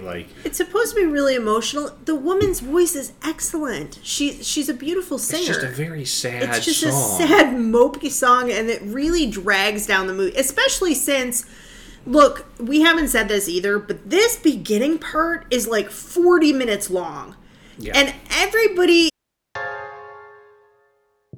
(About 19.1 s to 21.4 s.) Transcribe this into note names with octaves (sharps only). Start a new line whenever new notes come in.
G#4 C5 C#5 F5 G#5 A5